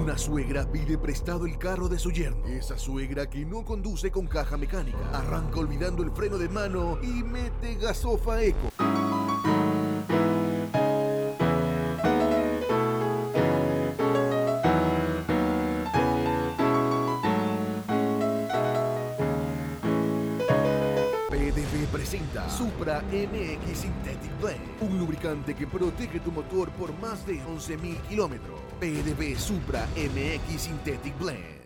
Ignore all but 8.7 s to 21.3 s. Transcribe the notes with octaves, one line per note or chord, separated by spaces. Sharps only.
G#2 F#3 C#4 E4 D#6
C#6
B5
C#6
G#2 D#3 F#3 A3 B5
G#2 E3 B3 E4
C#3 G#3 D#4 G#5
E2 C#3 E3 B3 E4
E5
D#2 D#3 G#3 B3 F#5
E5
E5
D#5
B4
B2 A3 E4 A4
G#4
F#2 C#3 E3 B3 D#4
B2 G#3 C#4 A4
C#5
D#5
E5
E2 D#3 F#3 B3 E4 F#5
D#2 D#3 F#3 B3
A5
E2 C#3 E3 B3 G#5
A5
B2 G#3 C#4 E4 A5
C#6
C#6
B5
G#2 F#3 A3 A5
A2 G#3 C#4 F#5
E5
F#5
B2 G#3 D#4 E5
F#5
E5
D#5
D#2 C#3 G#3
A2 E3 G#3 C#4
B4
C#2 C#3 G#3 D#4 C#5
B4
B4
B4
A4